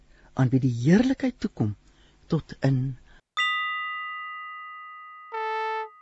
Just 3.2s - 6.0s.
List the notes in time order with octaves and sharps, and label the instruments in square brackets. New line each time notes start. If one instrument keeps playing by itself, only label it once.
[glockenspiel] D#6 B6 F7
[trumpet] A4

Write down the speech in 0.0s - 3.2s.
aan wie die heerlikheid toekom tot in